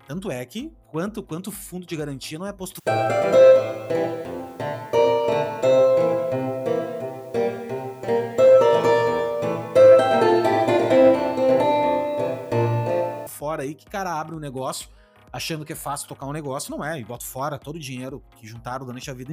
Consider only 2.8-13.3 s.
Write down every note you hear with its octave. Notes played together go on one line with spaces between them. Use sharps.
A2 E5 G5
D5 F5
E3 G3
C5 E5
A2
E3 G3
F2
D3 A3
F2 A#4 D5
D3 A3
C3 C5 E5
E3 A#3
C3
E3 A#3
C3
G3 A#3
C3
G3
A#3
E2 C5 E5
A#4 D5
E3 A3
A#4 D5
E2
E3 A3
A2 C5 E5
E5 G5
G3 A#3
F4 A4
A2 E4 G4
D4 F4
G3 A#3
C4 E4
F2 D4
C4
C3 E3
D4
F2
C3 E3
A#2 D4
F3 A3